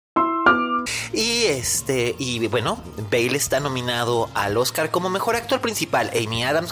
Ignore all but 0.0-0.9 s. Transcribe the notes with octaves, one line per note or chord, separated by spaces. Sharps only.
E4 C6 E6
B3 D6 F6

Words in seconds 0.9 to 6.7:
Y este, y bueno, Bale está nominado al Oscar como mejor actor principal, Amy Adams